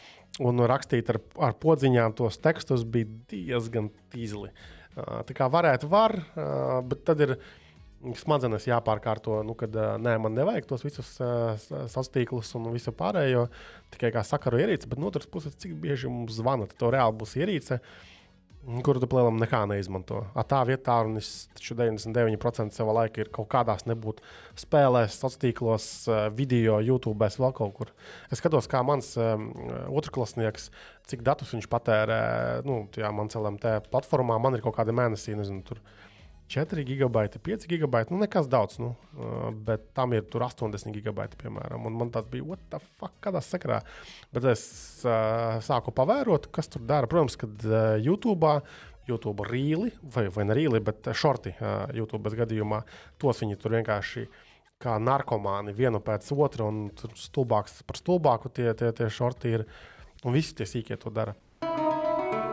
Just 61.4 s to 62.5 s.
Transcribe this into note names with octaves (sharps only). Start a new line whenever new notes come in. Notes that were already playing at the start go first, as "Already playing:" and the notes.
E4
D#4
E4
E4
F#4
A3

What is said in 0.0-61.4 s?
Un rakstīt ar, ar podziņām tos tekstus bija diezgan tīzli. Uh, tā kā varētu, var, uh, bet tad ir smadzenes jāpārkārto, nu, kad nē, man nevajag tos visus uh, sastīklus un visu pārējo, tikai kā sakaru ierīci, bet no otras puses, cik bieži mums zvana, tad to reāli būs ierīce. Uh, kuru tu plēlam nekā neizmanto. A tā vietā, un es taču 99% sava laika ir kaut kādās nebūt spēlēs, sociālos tīklos, eh, video, YouTube, vēl kaut kur. Es skatos, kā mans um, otrklasnieks, cik datus viņš patērē, nu, tajā man CLMT platformā, man ir kaut kāda mēnesī, nezinu, tur 4 gigabaiti, 5 gigabaiti, nu nekas daudz, nu, uh, bet tam ir 80 gigabaiti, piemēram. Un man tas bija, what the fuck, kādā sakrā. Bet es uh, sāku pavērot, kas tur dara. Protams, kad uh, YouTube. YouTube rīli, vai, vai ne rīli, bet šorti uh, YouTube gadījumā, tos viņi tur vienkārši kā narkomāni vienu pēc otra, un tur stulbāks par stulbāku tie, tie, tie šorti ir. Un visi tie sīkie to dara.